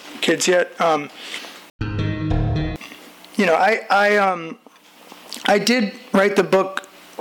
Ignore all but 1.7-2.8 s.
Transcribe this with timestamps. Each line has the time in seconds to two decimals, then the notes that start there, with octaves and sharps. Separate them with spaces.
1.81 G#2
1.98 D#3
2.30 D1
2.56 D#3